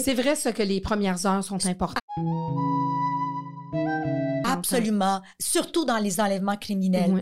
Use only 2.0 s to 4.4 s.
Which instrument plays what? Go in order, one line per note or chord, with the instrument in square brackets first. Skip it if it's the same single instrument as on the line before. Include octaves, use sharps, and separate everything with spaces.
[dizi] G#5
[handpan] E3
[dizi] G#5
A#5
[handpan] C#3
[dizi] B5
[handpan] D#3 [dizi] E5
[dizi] G5
G5
[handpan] C#3 [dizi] E5